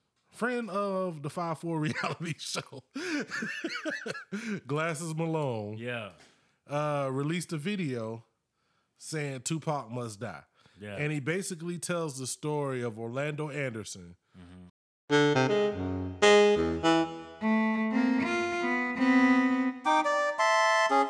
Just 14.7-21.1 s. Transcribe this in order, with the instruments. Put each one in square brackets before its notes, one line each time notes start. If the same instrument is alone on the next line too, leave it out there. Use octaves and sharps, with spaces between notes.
[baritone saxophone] D3
C3
G#3
F#2
G#3
E2
E3
[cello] A3
A#3 C4
F4
B3
B3 C4
[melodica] D#4 G5 D6
D5
E5 A5 C6
C#4 G#4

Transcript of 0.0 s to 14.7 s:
friend of the Five Four reality show. Glasses Malone Yeah, uh, released a video saying Tupac must die. Yeah. And he basically tells the story of Orlando Anderson, Mm-hmm.